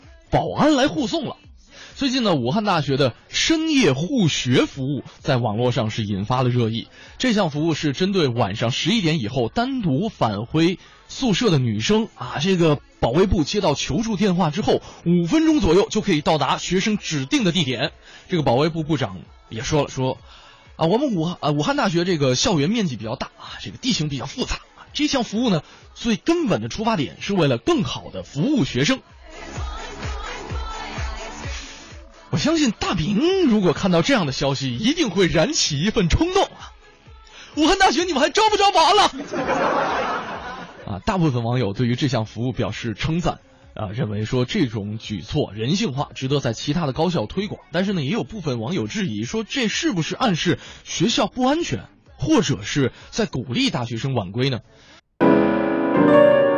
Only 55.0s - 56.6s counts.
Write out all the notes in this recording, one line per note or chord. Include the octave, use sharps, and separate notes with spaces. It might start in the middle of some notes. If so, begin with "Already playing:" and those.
E2 C#3 E3 G#3 C4 B4
C3 D#3 F#3 A#3 D4 C5
D5
C#5
C#5